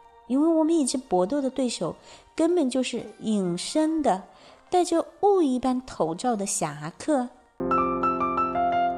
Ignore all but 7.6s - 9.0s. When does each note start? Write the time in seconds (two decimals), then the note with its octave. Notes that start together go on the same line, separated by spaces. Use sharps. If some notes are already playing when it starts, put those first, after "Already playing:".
Already playing: C2 C3 F3
7.71 E6
7.78 D6
8.03 E6
8.20 D6
8.37 E6
8.55 F5
8.72 F5